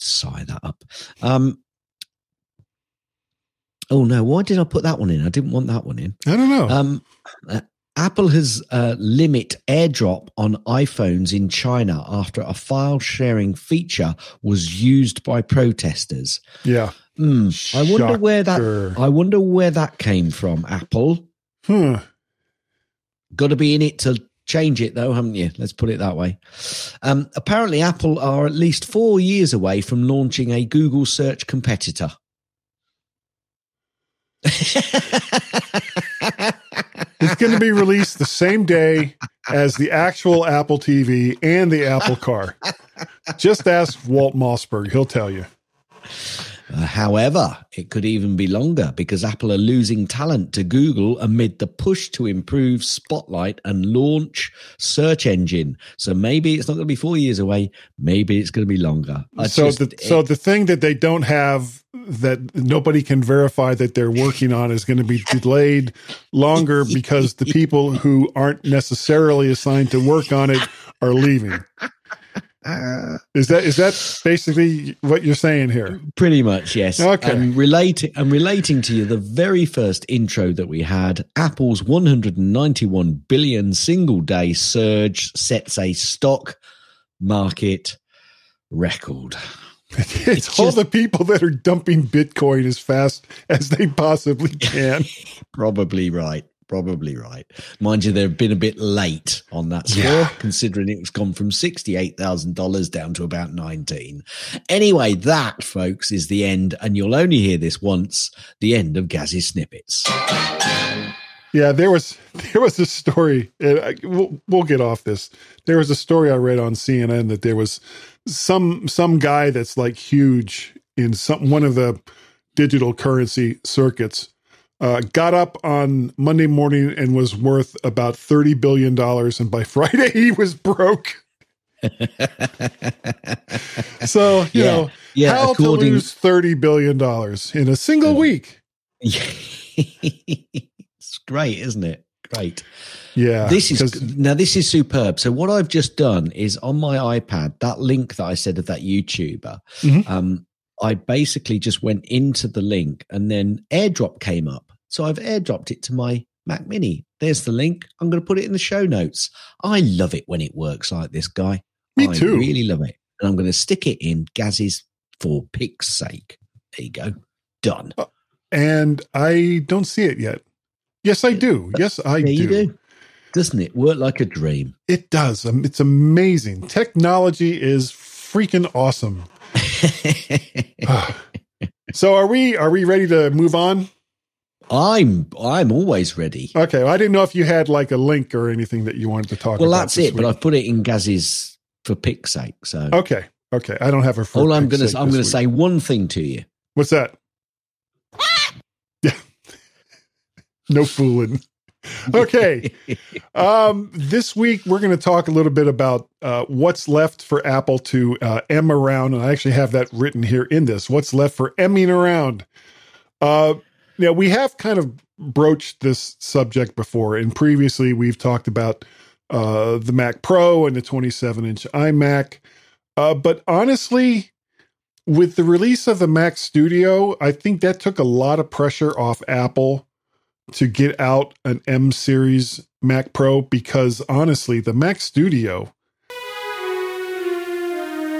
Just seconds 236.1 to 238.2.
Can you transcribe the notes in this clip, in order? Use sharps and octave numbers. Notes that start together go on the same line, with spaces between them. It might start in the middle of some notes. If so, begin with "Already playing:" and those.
Already playing: B4
G#4
F#4
F#4
F4
D#4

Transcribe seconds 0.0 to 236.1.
sigh that up. Um, Oh no! Why did I put that one in? I didn't want that one in. I don't know. Um, uh, Apple has uh, limit AirDrop on iPhones in China after a file sharing feature was used by protesters. Yeah. Mm, I wonder where that. I wonder where that came from. Apple. Hmm. Got to be in it to change it, though, haven't you? Let's put it that way. Um, apparently, Apple are at least four years away from launching a Google search competitor it's going to be released the same day as the actual Apple TV and the Apple car. Just ask Walt Mossberg; he'll tell you. Uh, however, it could even be longer because Apple are losing talent to Google amid the push to improve Spotlight and launch search engine. So maybe it's not going to be four years away. Maybe it's going to be longer. I so just- the so the thing that they don't have that nobody can verify that they're working on is going to be delayed longer because the people who aren't necessarily assigned to work on it are leaving. Uh, Is that is that basically what you're saying here? Pretty much, yes. Okay. And relating and relating to you, the very first intro that we had, Apple's 191 billion single day surge sets a stock market record. It's, It's all just- the people that are dumping Bitcoin as fast as they possibly can. Probably right. Probably right. Mind you, they've been a bit late on that score, Yeah. considering it's gone from $68,000 down to about 19. Anyway, that, folks, is the end, and you'll only hear this once the end of Gaz's snippets. Yeah, there was there was a story. And I, we'll, we'll get off this. There was a story I read on CNN that there was some some guy that's like huge in some one of the digital currency circuits. Uh, got up on Monday morning and was worth about thirty billion dollars, and by Friday he was broke. So you Yeah, know yeah, how to lose thirty billion dollars in a single week. it's great, isn't it? Great. Yeah, this is now this is superb. So what I've just done is on my iPad, that link that I said of that YouTuber, Mhm. um, I basically just went into the link and then AirDrop came up. So I've AirDropped it to my Mac Mini. There's the link. I'm going to put it in the show notes. I love it when it works like this, guy. Me I too. really love it. And I'm going to stick it in Gaz's for pick's sake. There you go. Done. and I don't see it yet. Yes, I do. Yes, I there do. you do. Doesn't it work like a dream? It does. Um, It's amazing. Technology is freaking awesome. so are we are we ready to move on? I'm I'm always ready. Okay. Well, I didn't know if you had like a link or anything that you wanted to talk Well, about. Well, that's it. But. I've put it in Gaz's for pick's sake. So Okay. Okay. I don't have a all I'm gonna I'm gonna say one thing to you. What's that? Yeah. No fooling. Okay. Um, this week we're going to talk a little bit about uh, what's left for Apple to uh, M around, and I actually have that written here in this. What's left for emming around? Uh, now we have kind of broached this subject before, and previously we've talked about uh, the Mac Pro and the 27 inch iMac. Uh, but honestly, with the release of the Mac Studio, I think that took a lot of pressure off Apple to get out an M series Mac Pro because honestly, the Mac Studio,